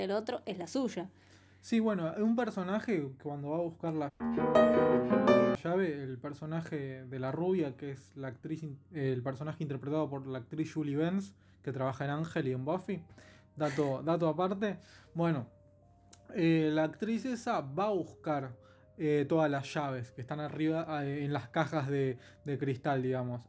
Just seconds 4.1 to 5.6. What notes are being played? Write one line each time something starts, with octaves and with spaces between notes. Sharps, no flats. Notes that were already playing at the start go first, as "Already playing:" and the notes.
D#2
D#3 B3
D#2 D#5
D#3 B3
B2
G#3 C4
B2 D5